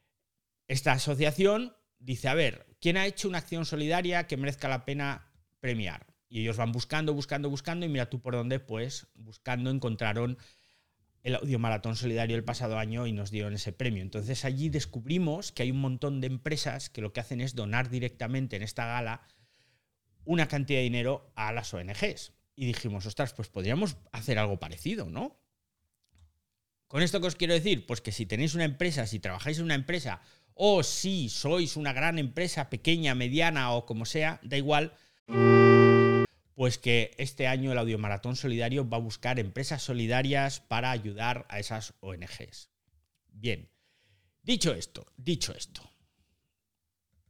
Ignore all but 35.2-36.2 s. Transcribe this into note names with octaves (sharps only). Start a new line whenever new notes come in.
A#2 G4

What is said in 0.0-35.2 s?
esta asociación dice, a ver, ¿quién ha hecho una acción solidaria que merezca la pena premiar? Y ellos van buscando, buscando, buscando, y mira tú por dónde, pues buscando encontraron el Audio Maratón Solidario el pasado año y nos dieron ese premio. Entonces allí descubrimos que hay un montón de empresas que lo que hacen es donar directamente en esta gala una cantidad de dinero a las ONGs. Y dijimos, ostras, pues podríamos hacer algo parecido, ¿no? Con esto que os quiero decir, pues que si tenéis una empresa, si trabajáis en una empresa, o si sois una gran empresa, pequeña, mediana o como sea, da igual,